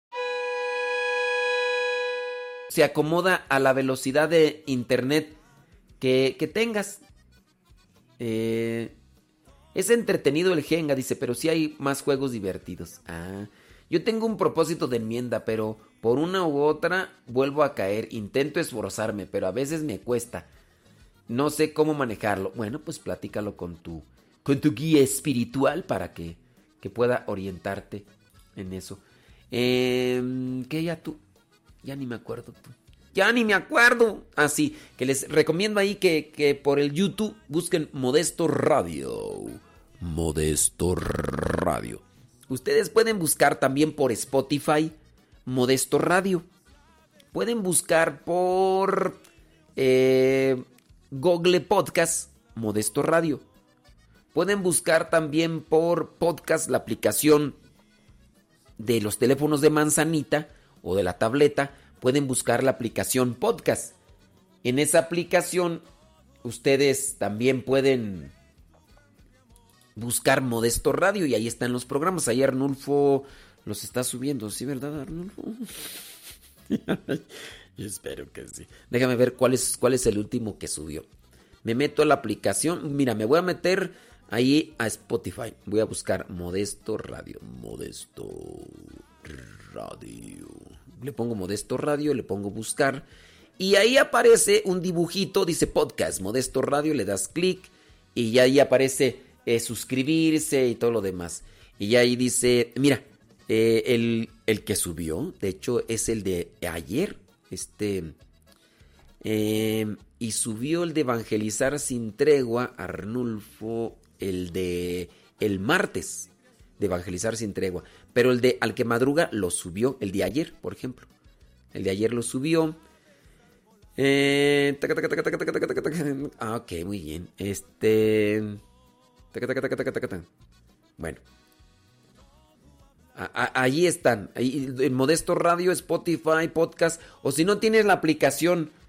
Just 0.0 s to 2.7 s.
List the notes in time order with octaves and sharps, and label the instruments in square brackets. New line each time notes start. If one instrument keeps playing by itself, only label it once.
[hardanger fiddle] B4 G#5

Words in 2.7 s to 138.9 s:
se acomoda a la velocidad de internet que, que tengas. Eh, es entretenido el Jenga, dice, pero sí hay más juegos divertidos. Ah, yo tengo un propósito de enmienda, pero por una u otra vuelvo a caer. Intento esforzarme, pero a veces me cuesta. No sé cómo manejarlo. Bueno, pues platícalo con tu, con tu guía espiritual para que, que pueda orientarte en eso. Eh, ¿Qué ya tú? Ya ni me acuerdo tú. Ya ni me acuerdo. Así que les recomiendo ahí que, que por el YouTube busquen Modesto Radio. Modesto Radio. Ustedes pueden buscar también por Spotify Modesto Radio. Pueden buscar por eh, Google Podcast Modesto Radio. Pueden buscar también por podcast la aplicación de los teléfonos de manzanita o de la tableta. Pueden buscar la aplicación podcast. En esa aplicación ustedes también pueden buscar Modesto Radio y ahí están los programas. Ahí Arnulfo los está subiendo, ¿sí, verdad, Arnulfo? Yo espero que sí. Déjame ver cuál es, cuál es el último que subió. Me meto a la aplicación. Mira, me voy a meter ahí a Spotify. Voy a buscar Modesto Radio. Modesto Radio. Le pongo Modesto Radio, le pongo buscar. Y ahí aparece un dibujito, dice podcast, Modesto Radio, le das clic y ahí aparece eh, suscribirse y todo lo demás. Y ahí dice, mira, eh, el, el, que subió, de hecho es el de ayer, este, eh, y subió el de evangelizar sin tregua, Arnulfo, el de el martes, de evangelizar sin tregua, pero el de al que madruga lo subió, el de ayer, por ejemplo. El de ayer lo subió. Eh, ah, ok, muy bien. Este. Bueno. Ahí están. En Modesto Radio, Spotify, Podcast. O si no tienes la aplicación